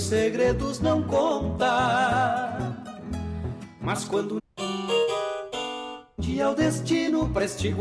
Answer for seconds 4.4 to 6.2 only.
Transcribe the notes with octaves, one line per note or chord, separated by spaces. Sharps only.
G3 F4 F#4 D5
F4 A#4 C#5 D#5 F5
G4 G#4 B4 D#5
B3 D4 A4 F5